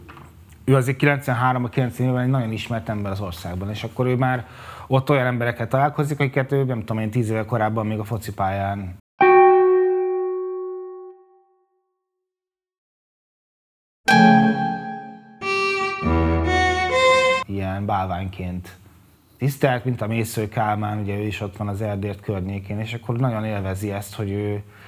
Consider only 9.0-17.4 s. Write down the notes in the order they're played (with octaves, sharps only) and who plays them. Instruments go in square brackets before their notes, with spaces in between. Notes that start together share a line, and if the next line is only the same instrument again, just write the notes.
[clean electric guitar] F#4 G5
[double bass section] C#3 F3 A3 [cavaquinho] G5 G#5
[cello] G4
E2
F#4
C5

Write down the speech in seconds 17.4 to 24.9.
ilyen bálványként tisztelt, mint a Mésző Kálmán, ugye ő is ott van az Erdért környékén, és akkor nagyon élvezi ezt, hogy ő,